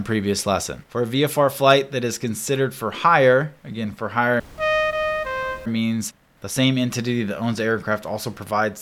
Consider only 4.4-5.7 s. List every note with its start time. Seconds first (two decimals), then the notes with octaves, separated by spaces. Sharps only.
4.60 D#5
4.92 D#5
5.25 C5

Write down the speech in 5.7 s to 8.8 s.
means the same entity that owns the aircraft also provides